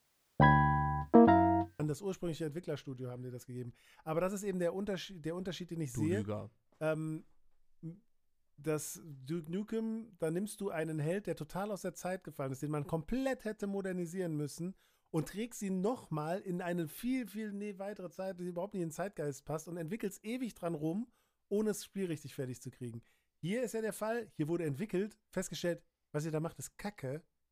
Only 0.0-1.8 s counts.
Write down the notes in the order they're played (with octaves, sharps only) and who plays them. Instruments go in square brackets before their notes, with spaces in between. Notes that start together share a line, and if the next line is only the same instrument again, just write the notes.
[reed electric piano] D2 G5 B5 G#6
A#3 E4
F#2 E4 F5 A#5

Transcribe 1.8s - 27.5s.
an das ursprüngliche Entwicklerstudio haben die das gegeben. Aber das ist eben der Unterschied, der Unterschied den ich du sehe. Lüger. ähm, das Duke Nukem, da nimmst du einen Held, der total aus der Zeit gefallen ist, den man komplett hätte modernisieren müssen und trägst ihn nochmal in eine viel, viel nee, weitere Zeit, die überhaupt nicht in den Zeitgeist passt und entwickelst ewig dran rum, ohne das Spiel richtig fertig zu kriegen. Hier ist ja der Fall, hier wurde entwickelt, festgestellt, was ihr da macht, ist Kacke,